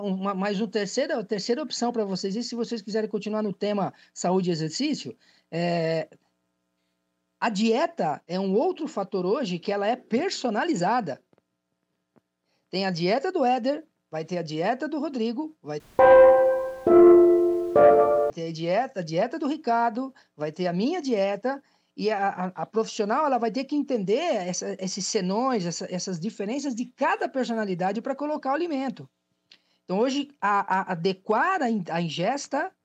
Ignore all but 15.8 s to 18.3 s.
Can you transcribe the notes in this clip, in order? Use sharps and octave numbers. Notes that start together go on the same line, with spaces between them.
C5 G5 B5
F4 A4 E5
A4 D5 F5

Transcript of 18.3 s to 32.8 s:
ter a dieta, a dieta do Ricardo, vai ter a minha dieta, e a, a, a profissional ela vai ter que entender essa, esses senões, essa, essas diferenças de cada personalidade para colocar o alimento. Então, hoje, a, adequar a, ingesta